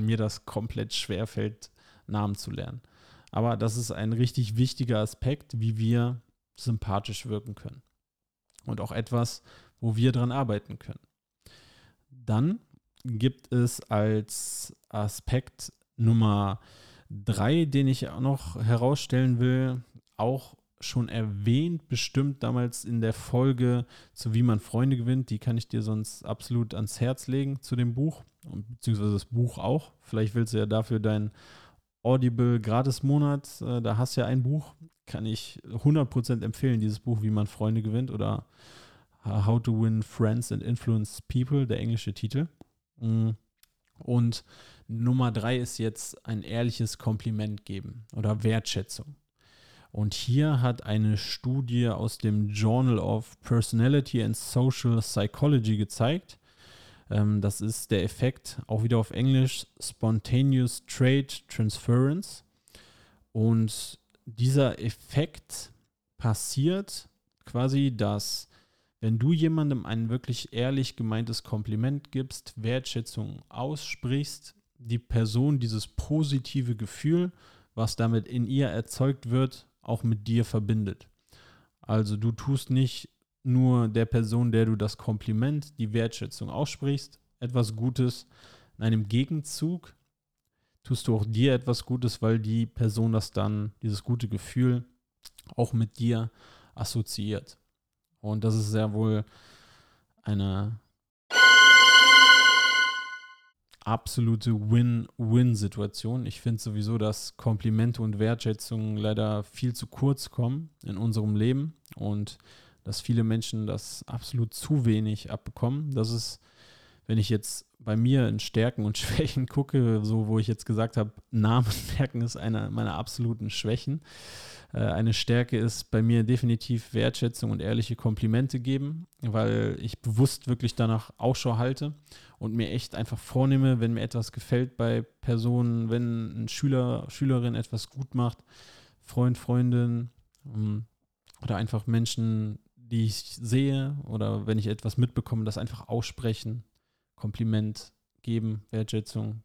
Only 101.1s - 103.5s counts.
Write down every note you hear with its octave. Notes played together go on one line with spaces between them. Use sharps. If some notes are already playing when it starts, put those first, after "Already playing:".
C6 F#6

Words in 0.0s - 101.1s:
mir das komplett schwer fällt, Namen zu lernen. Aber das ist ein richtig wichtiger Aspekt, wie wir sympathisch wirken können. Und auch etwas, wo wir dran arbeiten können. Dann gibt es als Aspekt Nummer drei, den ich auch noch herausstellen will, auch schon erwähnt, bestimmt damals in der Folge zu Wie man Freunde gewinnt. Die kann ich dir sonst absolut ans Herz legen zu dem Buch, beziehungsweise das Buch auch. Vielleicht willst du ja dafür deinen Audible Gratis-Monat, äh, da hast du ja ein Buch, kann ich 100% empfehlen, dieses Buch, Wie man Freunde gewinnt oder How to Win Friends and Influence People, der englische Titel. Und Nummer drei ist jetzt ein ehrliches Kompliment geben oder Wertschätzung. Und hier hat eine Studie aus dem Journal of Personality and Social Psychology gezeigt, ähm, das ist der Effekt, auch wieder auf Englisch, Spontaneous Trade Transference. Und dieser Effekt passiert quasi, dass wenn du jemandem ein wirklich ehrlich gemeintes Kompliment gibst, Wertschätzung aussprichst, die Person dieses positive Gefühl, was damit in ihr erzeugt wird, auch mit dir verbindet. Also du tust nicht nur der Person, der du das Kompliment, die Wertschätzung aussprichst, etwas Gutes. In einem Gegenzug tust du auch dir etwas Gutes, weil die Person das dann, dieses gute Gefühl, auch mit dir assoziiert. Und das ist sehr wohl eine